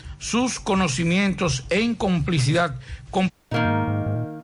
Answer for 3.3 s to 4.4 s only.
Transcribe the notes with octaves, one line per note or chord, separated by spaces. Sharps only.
A#2 D#3 A#3 D#4
F#2
G#2
G#2
G#2
A#2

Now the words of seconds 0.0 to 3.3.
sus conocimientos en complicidad con